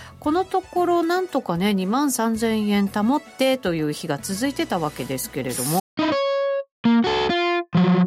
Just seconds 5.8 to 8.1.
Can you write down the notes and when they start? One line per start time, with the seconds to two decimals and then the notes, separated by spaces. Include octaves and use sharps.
5.99 D#4 E4
6.12 C#5
6.85 A#3
7.04 F#4 A4
7.30 F4
7.75 F3 F#3